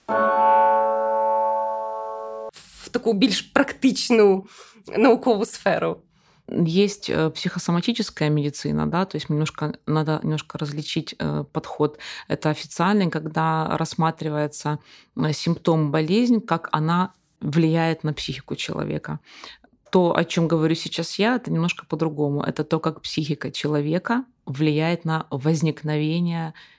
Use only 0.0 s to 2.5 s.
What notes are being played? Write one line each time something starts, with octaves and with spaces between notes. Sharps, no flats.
A3 C#5 F#5